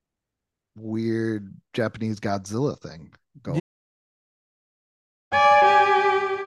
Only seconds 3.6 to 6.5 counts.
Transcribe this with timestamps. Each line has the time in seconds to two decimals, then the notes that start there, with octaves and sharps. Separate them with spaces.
5.33 D5 G#5
5.65 G4